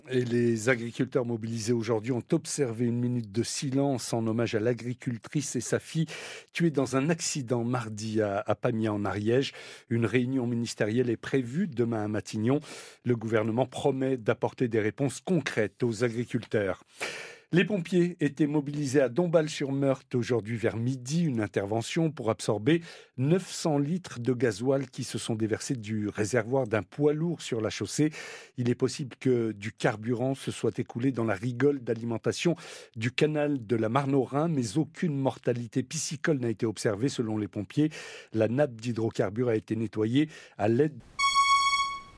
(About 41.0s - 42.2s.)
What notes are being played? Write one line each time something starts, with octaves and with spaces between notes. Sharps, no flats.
C#6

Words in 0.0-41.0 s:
Et les agriculteurs mobilisés aujourd'hui ont observé une minute de silence en hommage à l'agricultrice et sa fille tuées dans un accident mardi à, à Pamiers en Ariège. Une réunion ministérielle est prévue demain à Matignon. Le gouvernement promet d'apporter des réponses concrètes aux agriculteurs. Les pompiers étaient mobilisés à Dombasle-sur-Meurthe aujourd'hui vers midi, une intervention pour absorber 900 litres de gasoil qui se sont déversés du réservoir d'un poids lourd sur la chaussée. Il est possible que du carburant se soit écoulé dans la rigole d'alimentation du canal de la Marne Rhin, mais aucune mortalité piscicole n'a été observée selon les pompiers. La nappe d'hydrocarbures a été nettoyée à l'aide